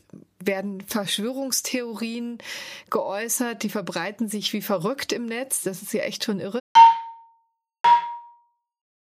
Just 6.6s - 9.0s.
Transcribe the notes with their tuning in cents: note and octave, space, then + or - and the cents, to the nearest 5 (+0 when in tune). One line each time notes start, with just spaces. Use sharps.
A#5 -30
A#5 +25